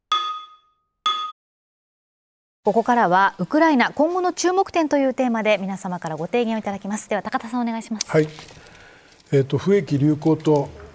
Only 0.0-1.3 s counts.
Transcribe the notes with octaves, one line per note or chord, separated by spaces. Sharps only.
D#6
D#6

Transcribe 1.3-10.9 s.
ここからはウクライナ今後の注目点というテーマで皆様からご提言をいただきます。では高田さんお願いします。はい。えーと、不益流行と